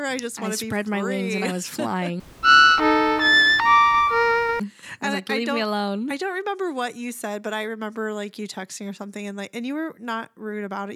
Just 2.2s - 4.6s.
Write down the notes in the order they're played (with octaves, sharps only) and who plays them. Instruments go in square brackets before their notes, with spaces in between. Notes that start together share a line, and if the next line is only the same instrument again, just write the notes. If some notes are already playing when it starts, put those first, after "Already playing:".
[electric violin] E6 F#6
D#4 A4
A6
A#5 D6
A#4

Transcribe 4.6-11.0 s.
I was And like, I leave me alone. I don't remember what you said, but I remember like you texting or something and like and you were not rude about it.